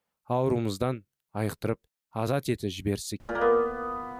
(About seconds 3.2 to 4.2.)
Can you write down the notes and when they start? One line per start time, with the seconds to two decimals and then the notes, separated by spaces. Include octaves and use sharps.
3.29 A#2
3.35 A#3
3.41 B3